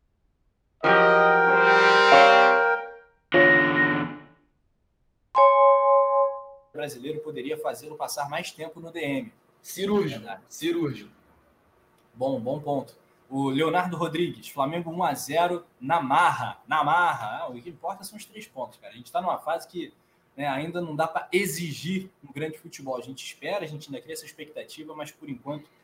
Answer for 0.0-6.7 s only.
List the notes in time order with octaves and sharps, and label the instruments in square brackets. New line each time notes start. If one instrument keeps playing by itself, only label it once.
[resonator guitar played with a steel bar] F3 F#3 G4 [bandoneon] A#4 G5 [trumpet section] D#5
[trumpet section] G3 C4
[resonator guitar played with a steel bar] C#5 F5
[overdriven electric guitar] E2 D3 [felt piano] F4 C#5 [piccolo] A#6
[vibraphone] C#5 G#5 C6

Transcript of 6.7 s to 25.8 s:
brasileiro poderia fazê-lo passar mais tempo no DM. Cirúrgico, é cirúrgico. Bom, bom ponto. O Leonardo Rodrigues, Flamengo 1 a 0 na marra, na marra. Ah, o que importa são os três pontos, cara. A gente está numa fase que né, ainda não dá para exigir um grande futebol. A gente espera, a gente ainda cria essa expectativa, mas por enquanto